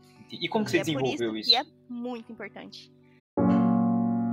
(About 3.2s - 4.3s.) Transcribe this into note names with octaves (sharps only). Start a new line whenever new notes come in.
A#2 F#3 C#4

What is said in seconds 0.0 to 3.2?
E como que você E é desenvolveu isso? que é muito importante.